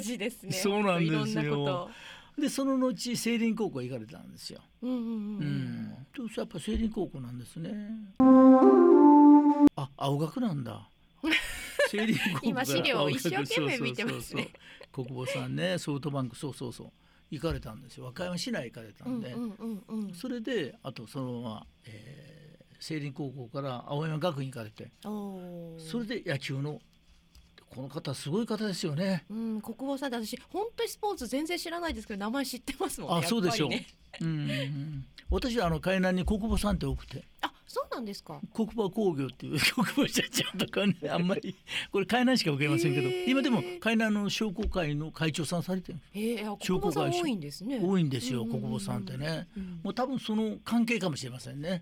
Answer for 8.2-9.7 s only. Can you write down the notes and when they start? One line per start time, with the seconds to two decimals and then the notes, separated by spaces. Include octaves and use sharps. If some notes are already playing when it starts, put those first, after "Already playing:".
Already playing: C4
8.63 G4
8.77 F4
8.92 D4
9.49 D4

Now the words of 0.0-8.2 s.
ねそうなんですよ。でその後聖林高校行かれたんですよ。うんうんうん。うん、やっぱ聖林高校なんですね。